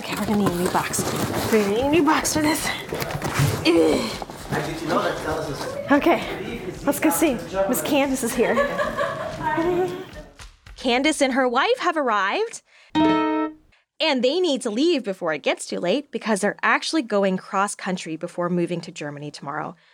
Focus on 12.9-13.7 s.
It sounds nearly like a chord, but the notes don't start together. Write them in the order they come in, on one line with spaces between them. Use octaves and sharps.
D#4 E5 A4 D#5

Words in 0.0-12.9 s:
Okay, we're gonna need a new box. We're gonna need a new box for this. Ugh. Okay, let's go see. Miss Candace is here. Candace and her wife have arrived,